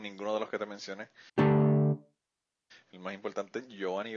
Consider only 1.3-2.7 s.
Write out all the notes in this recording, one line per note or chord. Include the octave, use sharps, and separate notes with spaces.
D3 A3 D4 G4